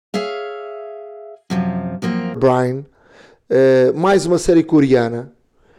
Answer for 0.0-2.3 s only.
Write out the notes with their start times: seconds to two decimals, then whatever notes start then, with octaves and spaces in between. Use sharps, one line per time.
0.14 G#4 C#5 E5 F5
1.50 F#2 C3 F3
2.02 F#2 F3 A#3 C4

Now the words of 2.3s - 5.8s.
Brian, uh, mais uma série coreana,